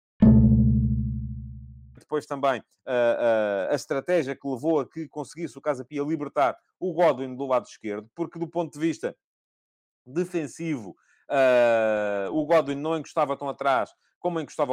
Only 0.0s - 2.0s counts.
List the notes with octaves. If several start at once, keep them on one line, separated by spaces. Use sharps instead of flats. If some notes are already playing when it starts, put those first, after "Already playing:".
C#2 B2 G#3 A3